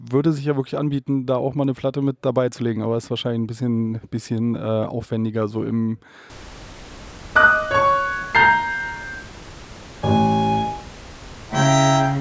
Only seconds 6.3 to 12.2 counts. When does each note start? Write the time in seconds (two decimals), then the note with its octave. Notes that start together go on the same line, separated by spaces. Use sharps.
7.36 D#5 D6 F#6
7.71 C#5 C#6
8.35 A#5 G6 A6 C7
10.03 A1 G#5
11.52 C#3 E4 G5 A#5